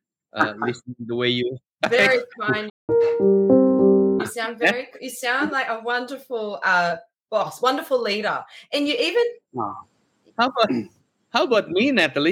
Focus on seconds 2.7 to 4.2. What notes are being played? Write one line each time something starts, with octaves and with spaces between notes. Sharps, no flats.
A#4
G3
C4
G3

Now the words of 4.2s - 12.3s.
You sound very. You sound like a wonderful uh, boss, wonderful leader, and you even. Wow. How about how about me, Natalie?